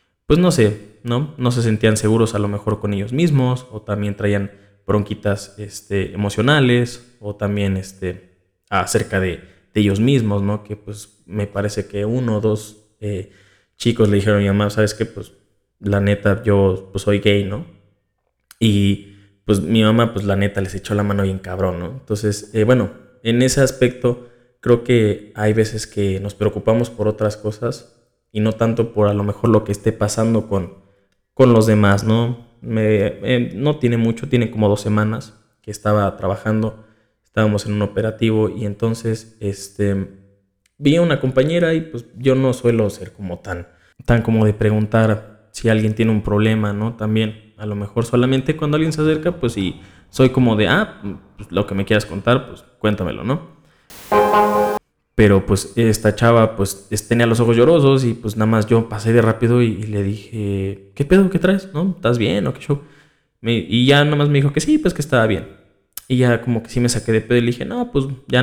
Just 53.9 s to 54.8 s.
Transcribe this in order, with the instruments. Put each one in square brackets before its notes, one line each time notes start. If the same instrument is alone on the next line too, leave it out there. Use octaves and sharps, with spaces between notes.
[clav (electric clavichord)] G#3 [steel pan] G#4 C5 G5
[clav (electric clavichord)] G#3
[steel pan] G#4 C5 G5